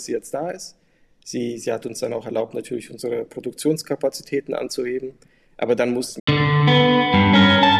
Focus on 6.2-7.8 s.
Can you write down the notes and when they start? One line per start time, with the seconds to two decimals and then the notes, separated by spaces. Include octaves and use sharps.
6.29 D3
6.67 B3
7.14 G2
7.33 C#4 A#4
7.63 A5